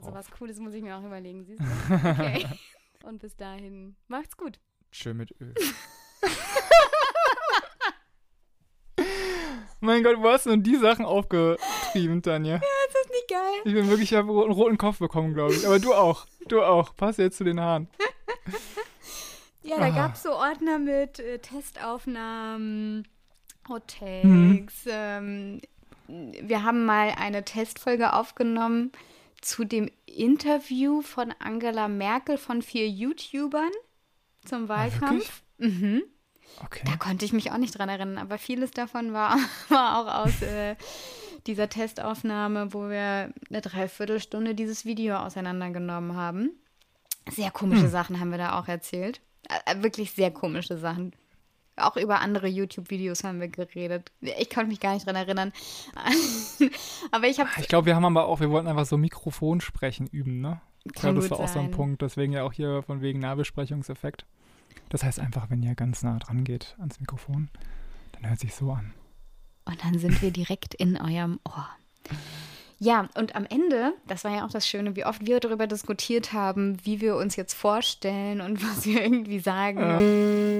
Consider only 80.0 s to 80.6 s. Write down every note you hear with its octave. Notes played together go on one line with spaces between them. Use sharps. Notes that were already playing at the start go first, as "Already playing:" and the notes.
Already playing: G#3